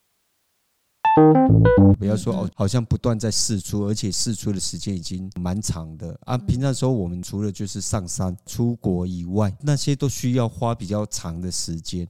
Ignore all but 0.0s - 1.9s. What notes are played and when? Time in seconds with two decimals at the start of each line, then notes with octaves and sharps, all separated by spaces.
1.05 A5
1.17 D#3
1.35 C4
1.49 A1
1.65 B4
1.77 G2